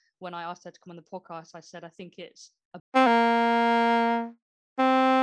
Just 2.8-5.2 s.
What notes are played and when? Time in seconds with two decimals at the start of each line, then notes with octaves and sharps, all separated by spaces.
2.95 C4
3.07 A#3
4.79 C4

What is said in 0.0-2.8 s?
when i asked her to come on the podcast i said i think it's a